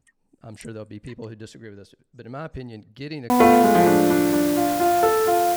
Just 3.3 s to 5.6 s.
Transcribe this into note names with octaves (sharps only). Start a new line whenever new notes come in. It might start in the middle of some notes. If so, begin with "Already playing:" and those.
Already playing: B3
A3 F4
G#3
F3
D4
D4
D4
F4
F4
A4
F4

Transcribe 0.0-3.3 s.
I'm sure there'll be people who disagree with this, but in my opinion, getting the